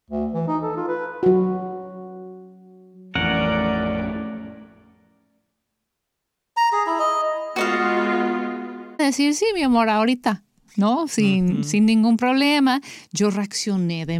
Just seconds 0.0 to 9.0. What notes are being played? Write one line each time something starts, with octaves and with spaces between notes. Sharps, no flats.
D2
E3
D#4
A4
F4
B4
F#3 F#4
A1 F2 E3 A3 C#4 A#4 D5 F#5
A#5
G#4
E4
D#5
G#3 B3 F4 F#4 D#5 F5